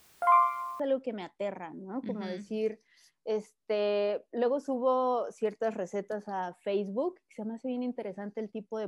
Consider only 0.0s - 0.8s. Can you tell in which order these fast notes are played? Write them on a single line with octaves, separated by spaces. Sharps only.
F5 C6 D6